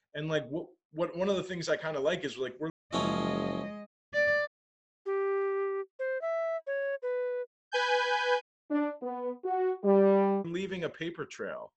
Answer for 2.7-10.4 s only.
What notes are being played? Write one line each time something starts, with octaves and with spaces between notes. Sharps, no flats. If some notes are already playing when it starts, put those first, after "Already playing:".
F#1 F3 G#3 C#4 E4 D#5
D5
G4
C5
E5
C#5
B4
B4 G#5 G6
D4
B3
F#4
G3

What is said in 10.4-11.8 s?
leaving a paper trail